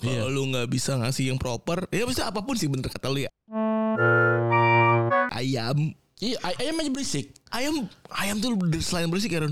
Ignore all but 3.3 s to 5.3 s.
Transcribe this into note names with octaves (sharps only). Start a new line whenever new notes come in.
A3
A#2 A4 B4 F6
A#5 D6
B3 C#5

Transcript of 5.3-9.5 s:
ayam. Iya ay- ayam aja berisik. Ayam ayam tuh selain berisik Aaron.